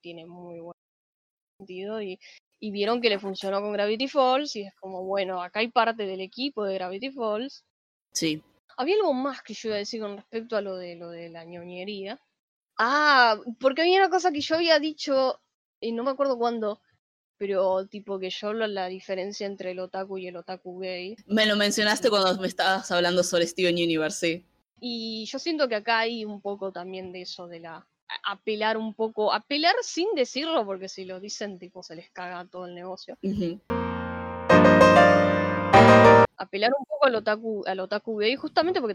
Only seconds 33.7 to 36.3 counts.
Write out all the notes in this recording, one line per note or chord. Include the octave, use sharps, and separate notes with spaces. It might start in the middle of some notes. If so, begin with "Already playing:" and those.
Already playing: F2 A#3 A#4 C5
G2 F3 A#3 C5 D#5
C5 D#5
C5 D#5
D5 F5
A2 G3 A#3 D#5 G5
C5 D#5
A#4 D5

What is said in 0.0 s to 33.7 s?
tiene muy buen sentido y, y vieron que le funcionó con Gravity Falls y es como bueno, acá hay parte del equipo de Gravity Falls. sí. Había algo más que yo iba a decir con respecto a lo de lo de la ñoñería. Ah, porque había una cosa que yo había dicho, y no me acuerdo cuándo, pero tipo que yo lo- la diferencia entre el otaku y el otaku gay. Me lo mencionaste cuando me estabas hablando sobre Steven Universe, sí. Y yo siento que acá hay un poco también de eso, de la apelar un poco, apelar sin decirlo, porque si lo dicen, tipo, se les caga todo el negocio. Ujú.